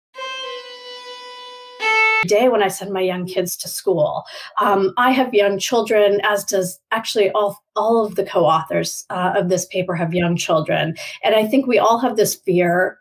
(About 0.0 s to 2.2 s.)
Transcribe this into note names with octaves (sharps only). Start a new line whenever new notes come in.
C5
B4
A4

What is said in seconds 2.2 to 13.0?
day when I send my young kids to school. Um, I have young children, as does actually all, all of the co authors uh, of this paper have young children. And I think we all have this fear,